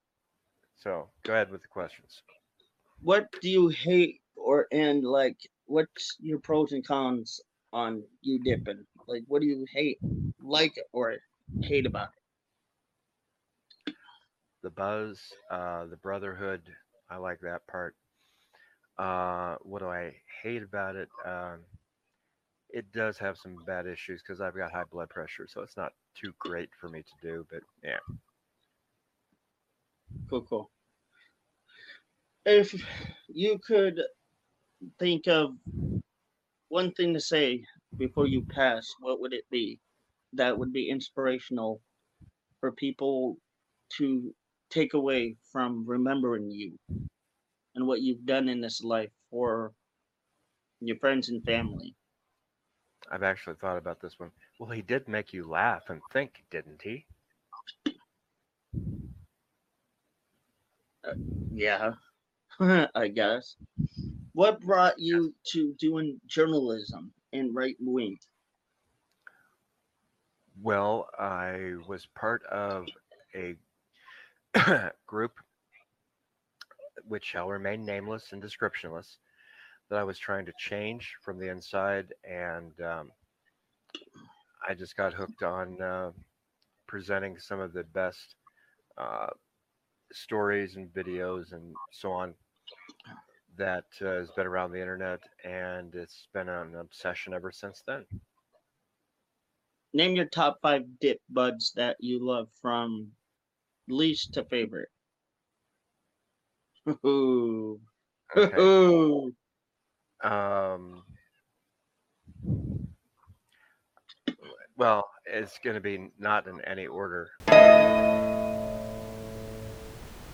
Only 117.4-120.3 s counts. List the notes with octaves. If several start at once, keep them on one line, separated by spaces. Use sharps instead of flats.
A2 D#5